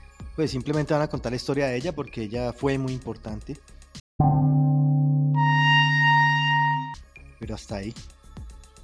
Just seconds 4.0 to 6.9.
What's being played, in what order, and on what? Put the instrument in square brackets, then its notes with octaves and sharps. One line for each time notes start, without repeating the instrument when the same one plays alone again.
[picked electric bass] D3 C4
[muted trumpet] A#5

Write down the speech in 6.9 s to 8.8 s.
pero hasta ahí.